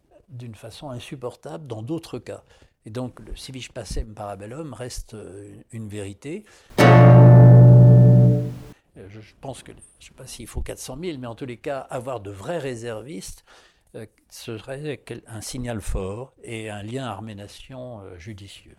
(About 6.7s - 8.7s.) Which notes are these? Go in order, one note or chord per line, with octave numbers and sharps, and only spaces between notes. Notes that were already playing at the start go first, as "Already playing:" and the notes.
B1 B2 D3 F3 C#5